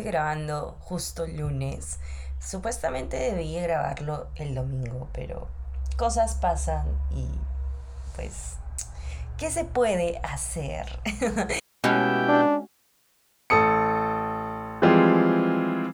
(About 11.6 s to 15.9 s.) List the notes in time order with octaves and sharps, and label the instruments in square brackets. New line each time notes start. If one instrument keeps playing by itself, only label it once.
[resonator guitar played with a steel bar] B2 [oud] G#3 C#4 [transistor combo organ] E4 G4 G5
[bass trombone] D4
[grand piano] A1 A4 D#6 C#7
E3 F3 G3 G#3 C4 F4